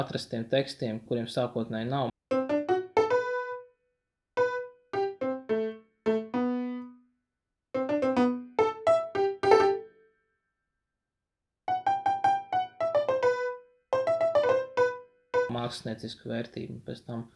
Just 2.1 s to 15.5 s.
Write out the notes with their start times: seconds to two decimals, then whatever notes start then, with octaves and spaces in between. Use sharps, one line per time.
2.31 C4
2.49 D4
2.69 F#4
2.97 A4
3.10 B4
4.37 B4
4.93 G4
5.21 C4
5.49 A3
6.06 A3
6.34 B3
7.74 C4
7.89 D4
8.02 C4
8.17 B3
8.59 A4
8.87 E5
9.15 G4
9.43 G4
9.51 A4
9.60 G4
11.68 F#5
11.86 G5
12.06 G5
12.24 G5
12.53 F#5
12.80 E5
12.95 D5
13.09 C5
13.23 B4
13.93 C5
14.07 E5
14.21 E5
14.35 D5
14.43 B4
14.49 C5
14.77 B4
15.34 B4